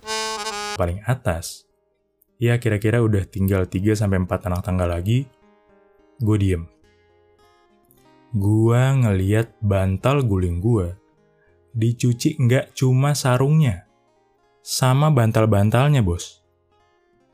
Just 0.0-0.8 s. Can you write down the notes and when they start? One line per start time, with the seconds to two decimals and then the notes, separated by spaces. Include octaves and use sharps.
0.05 A3
0.37 G#3
0.44 A3
0.51 G#3